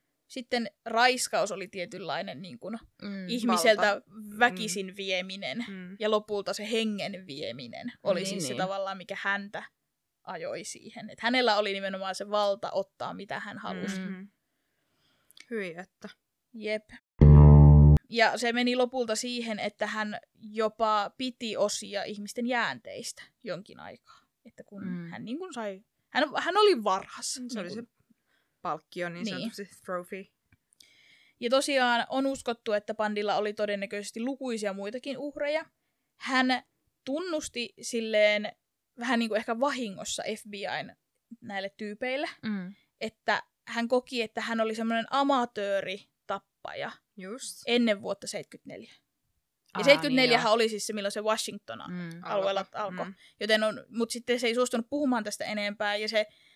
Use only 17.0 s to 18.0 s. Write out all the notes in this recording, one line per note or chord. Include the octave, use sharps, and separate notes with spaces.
D2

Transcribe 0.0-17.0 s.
Sitten raiskaus oli tietynlainen niin kuin Mm. ihmiseltä väkisin vieminen. Mm. Ja lopulta se hengen vieminen oli Niin, siis niin. se tavallaan, mikä häntä ajoi siihen. Et hänellä oli nimenomaan se valta ottaa, mitä hän halusi. Mm. Hyi, että. Jep.